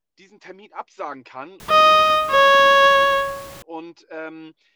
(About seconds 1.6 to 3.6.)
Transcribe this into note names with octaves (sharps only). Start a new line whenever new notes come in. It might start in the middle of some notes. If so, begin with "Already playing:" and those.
D#5
C#5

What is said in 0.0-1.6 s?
diesen Termin absagen kann.